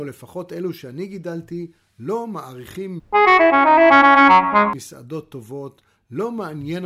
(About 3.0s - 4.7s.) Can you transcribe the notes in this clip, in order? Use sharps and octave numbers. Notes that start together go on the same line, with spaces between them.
G#4
F#4
E4
C#4
D#4
E4
C#4
C#4
C#4
F#3
G#3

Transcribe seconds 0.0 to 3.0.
או לפחות אלו שאני גידלתי, לא מעריכים